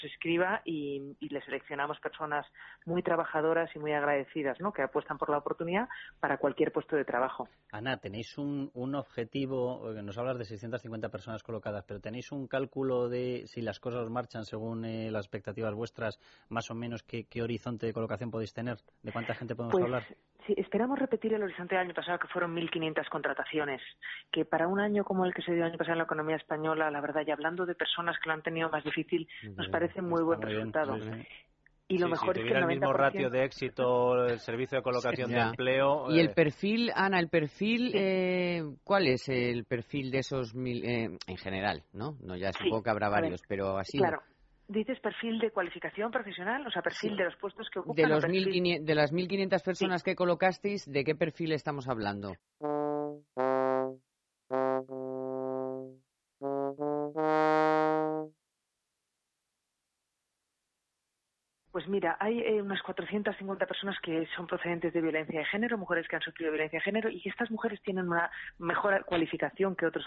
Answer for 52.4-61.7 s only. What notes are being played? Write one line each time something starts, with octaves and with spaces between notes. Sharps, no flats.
D3
C3
C3
C3
C#3
D3
D#3